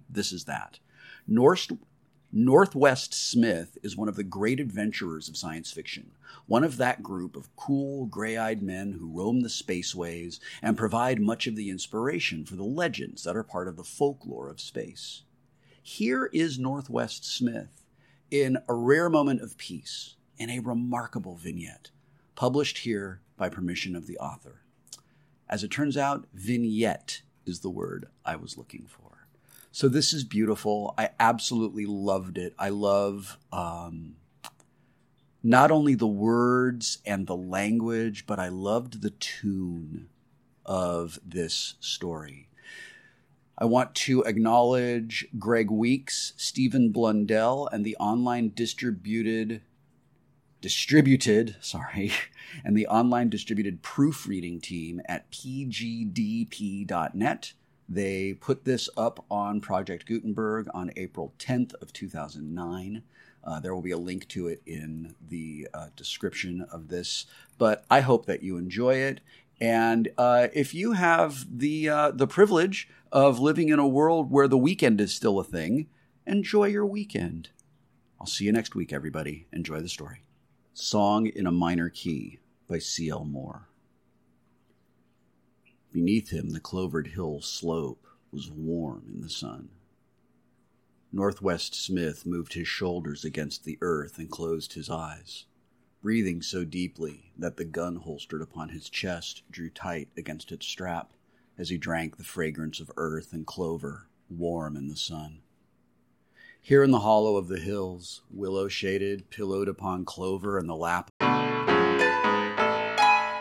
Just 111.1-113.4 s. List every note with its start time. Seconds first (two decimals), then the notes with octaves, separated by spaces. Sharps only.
111.21 B2 D3 A3
111.67 F#2 F3 G#3
111.99 B4 A5
112.24 G#2
112.57 A1 A4
112.98 G#5 A#5 B5